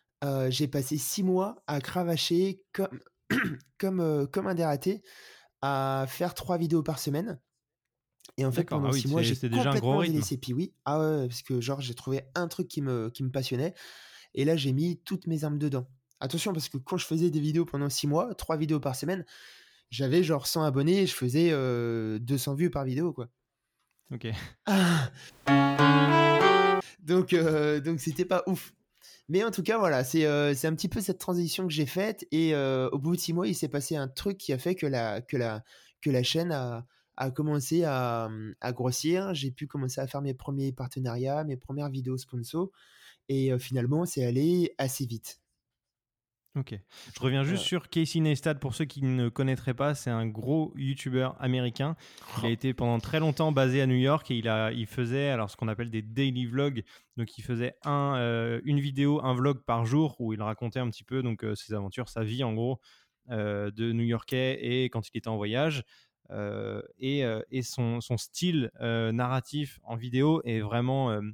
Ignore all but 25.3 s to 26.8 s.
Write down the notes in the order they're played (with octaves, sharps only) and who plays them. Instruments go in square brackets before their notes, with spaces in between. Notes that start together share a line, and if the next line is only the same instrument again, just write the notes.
[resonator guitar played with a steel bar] C#3 [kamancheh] C#4
[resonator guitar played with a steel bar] D3 [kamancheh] C#4
[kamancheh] E4
[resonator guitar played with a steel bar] F#3 [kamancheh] G4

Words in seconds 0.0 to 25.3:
j'ai passé six mois à cravacher comme, comme, comme un dératé à faire trois vidéos par semaine. Et en fait, pendant ah six mois, j'ai complètement délaissé Piwi. Ah ouais, parce que genre, j'ai trouvé un truc qui me, qui me passionnait. Et là, j'ai mis toutes mes armes dedans. Attention, parce que quand je faisais des vidéos pendant six mois, trois vidéos par semaine, j'avais genre 100 abonnés et je faisais 200 euh, vues par vidéo, quoi. Ok. Ah,